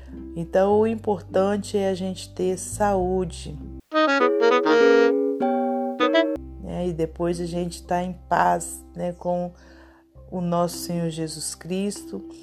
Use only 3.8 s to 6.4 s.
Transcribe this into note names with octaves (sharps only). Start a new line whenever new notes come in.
D#4
C#4
B3 E4 G#4 C#5
A#3
B3
D#3 A#3
C#4 G#4 B4
B3 G4 C#5 G5
B3 D#4 A#4 C#5
E4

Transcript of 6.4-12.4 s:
né? e depois a gente estar tá em paz né? com o nosso Senhor Jesus Cristo,